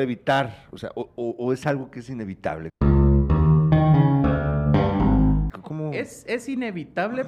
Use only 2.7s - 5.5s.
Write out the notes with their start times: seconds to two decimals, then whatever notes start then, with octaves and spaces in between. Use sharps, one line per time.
2.81 C#2
3.30 D#2
3.72 D#3
3.94 C#3
4.24 D2
4.74 G2
5.00 G#1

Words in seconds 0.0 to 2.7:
evitar? O sea, o, o- o es algo que es inevitable.